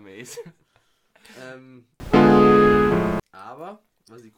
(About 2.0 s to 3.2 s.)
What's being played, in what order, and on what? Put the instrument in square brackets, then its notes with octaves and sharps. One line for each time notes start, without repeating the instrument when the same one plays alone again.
[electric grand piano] D3 G#3 B3 F4 [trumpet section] G#4
[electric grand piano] A2 F3 G#3